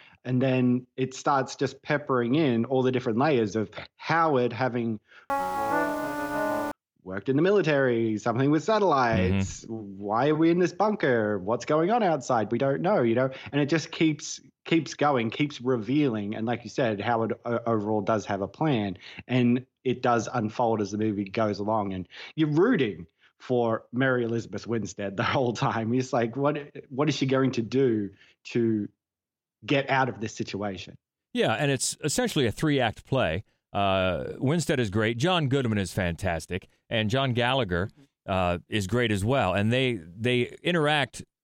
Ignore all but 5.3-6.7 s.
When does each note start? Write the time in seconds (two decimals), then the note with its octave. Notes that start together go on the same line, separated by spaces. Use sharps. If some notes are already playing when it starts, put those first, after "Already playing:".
Already playing: C#4
5.39 F#3
5.54 A2
5.70 E3 D4
5.86 G#3
6.01 C#3
6.17 C#3
6.33 G#3
6.48 A2